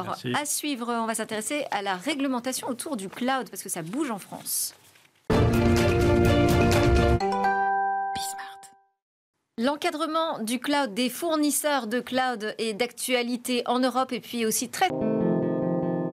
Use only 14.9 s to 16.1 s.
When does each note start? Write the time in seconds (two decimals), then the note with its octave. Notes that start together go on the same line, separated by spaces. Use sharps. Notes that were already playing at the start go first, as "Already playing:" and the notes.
Already playing: C3 D#3
15.01 A3
15.21 F3
15.42 F3
15.62 F3
15.83 F3